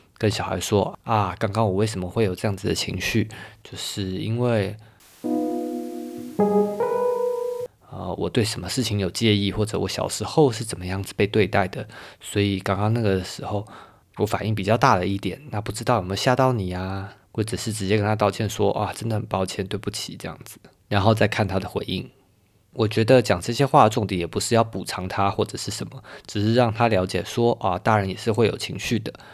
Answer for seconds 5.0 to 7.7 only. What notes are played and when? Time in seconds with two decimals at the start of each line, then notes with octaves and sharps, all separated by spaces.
5.24 B3 D#4 F4
6.39 G3 G#4 D#5
6.80 A#4 B4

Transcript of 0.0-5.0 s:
跟小孩说：“啊，刚刚我为什么会有这样子的情绪？就是因为，